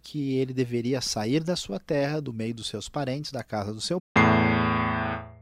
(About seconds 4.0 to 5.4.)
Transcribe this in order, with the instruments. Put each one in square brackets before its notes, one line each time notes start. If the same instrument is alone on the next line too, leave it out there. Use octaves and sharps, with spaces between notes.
[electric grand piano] E2 A2 C7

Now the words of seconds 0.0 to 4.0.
que ele deveria sair da sua terra, do meio dos seus parentes, da casa do seu